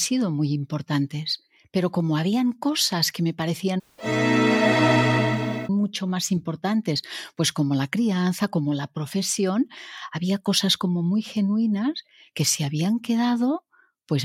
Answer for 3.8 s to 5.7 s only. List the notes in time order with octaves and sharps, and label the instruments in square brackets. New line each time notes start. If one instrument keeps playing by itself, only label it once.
[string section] B2 A3 D#4 E5